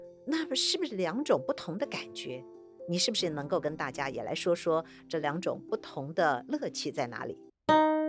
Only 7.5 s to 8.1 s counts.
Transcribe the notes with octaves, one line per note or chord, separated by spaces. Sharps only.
D#4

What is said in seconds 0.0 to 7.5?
那不是不是两种不同的感觉？你是不是能够跟大家也来说说这两种不同的乐趣在哪里？